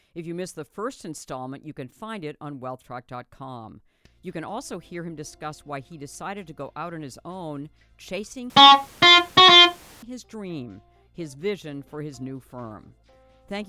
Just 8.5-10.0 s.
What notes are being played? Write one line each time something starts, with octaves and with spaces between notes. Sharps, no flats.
C#4
F4
F#4
F4